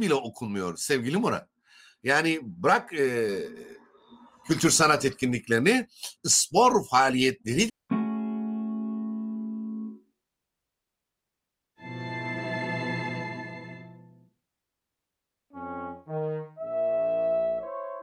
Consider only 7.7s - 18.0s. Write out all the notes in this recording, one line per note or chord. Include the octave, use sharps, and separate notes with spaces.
A3 C#4 E4 F#4 G#4
G#2 B2 F3 E4 A5 C7
F2 C#4
D#3
A#1 E5
E4 C5 C#5